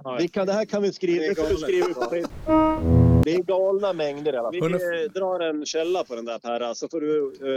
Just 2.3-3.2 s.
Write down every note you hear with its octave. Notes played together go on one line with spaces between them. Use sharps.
D#4
E2 A#2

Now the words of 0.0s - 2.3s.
Ja. Vi kan, det här kan vi skriva, Det är det skriva upp.